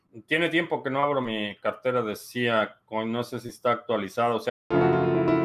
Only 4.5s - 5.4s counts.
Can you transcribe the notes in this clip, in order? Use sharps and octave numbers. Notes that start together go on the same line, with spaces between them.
F#2 C#3 F3 A3 F4
F#4
F4
F4
E4
E4